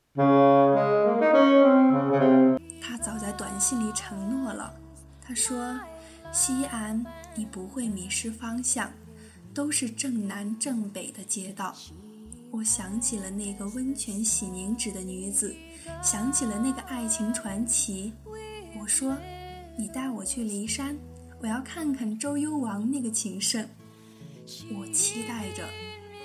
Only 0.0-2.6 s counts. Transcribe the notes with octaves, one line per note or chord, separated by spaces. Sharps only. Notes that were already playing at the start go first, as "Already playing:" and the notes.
C#3
G#3
A#3
D#4
C#4
C4
C#3
C#3
C3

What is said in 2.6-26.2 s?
他早在短信里承诺了。他说：“西安你不会迷失方向，都是正南正北的街道。”我想起了那个温泉洗凝脂的女子，想起了那个爱情传奇。我说：“你带我去骊山，我要看看周幽王那个情圣。”我期待着，